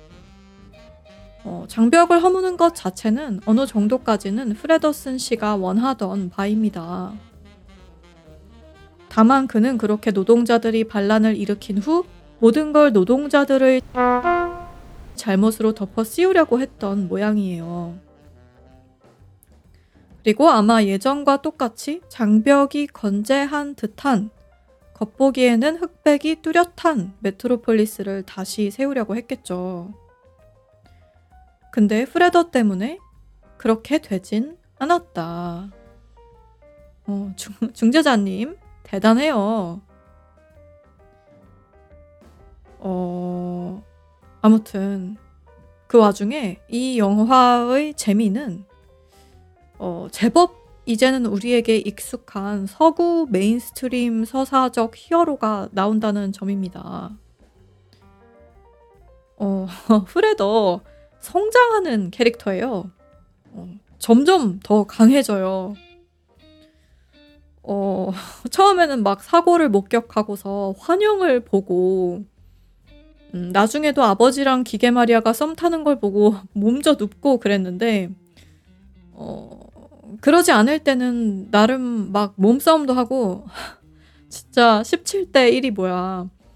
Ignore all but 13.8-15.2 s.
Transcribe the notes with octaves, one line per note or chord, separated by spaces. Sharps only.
B3
F4